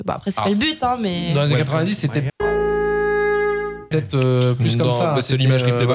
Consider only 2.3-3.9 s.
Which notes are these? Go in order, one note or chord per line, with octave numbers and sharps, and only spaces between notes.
A1 G#4